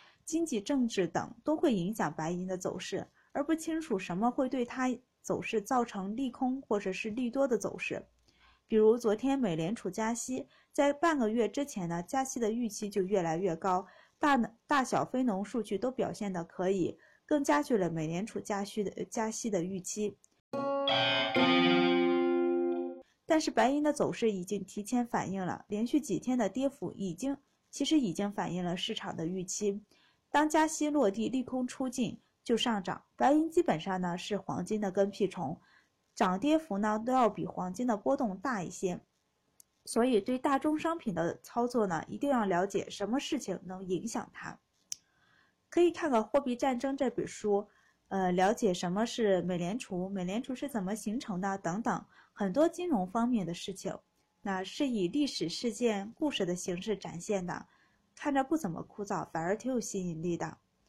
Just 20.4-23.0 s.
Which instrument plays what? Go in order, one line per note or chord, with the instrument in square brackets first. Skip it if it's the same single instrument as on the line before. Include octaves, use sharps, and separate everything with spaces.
[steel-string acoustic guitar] C#4
[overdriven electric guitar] E5 G5
[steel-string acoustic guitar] C4 [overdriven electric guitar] F4 A5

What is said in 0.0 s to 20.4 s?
经济政治等都会影响白银的走势，而不清楚什么会对它走势造成利空或者是利多的走势。比如昨天美联储加息，在半个月之前呢，加息的预期就越来越高。大大小非农数据都表现的可以，更加剧了美联储加息的加息的预期。